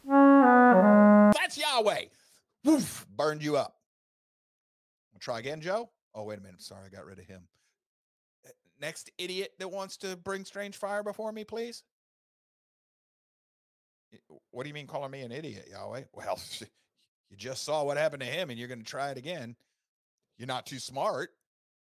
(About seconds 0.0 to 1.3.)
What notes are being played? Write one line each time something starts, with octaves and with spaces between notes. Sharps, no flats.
C#4
B3
F#3
G#3